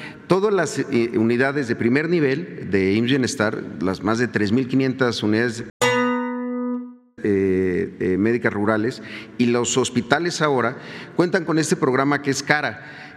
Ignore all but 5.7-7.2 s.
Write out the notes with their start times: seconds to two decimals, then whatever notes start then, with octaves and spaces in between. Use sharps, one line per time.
5.82 B3 A#5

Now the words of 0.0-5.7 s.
Todas las eh, unidades de primer nivel de IMSS Bienestar, las más de 3.500 unidades